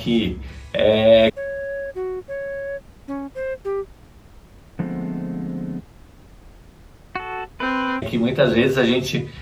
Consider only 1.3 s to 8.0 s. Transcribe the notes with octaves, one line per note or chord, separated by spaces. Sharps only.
C#5
F#4
C#5
C#4
C5
G4
D3 F3 G#3 A3 B3 C4
F#4 A4
C4 B4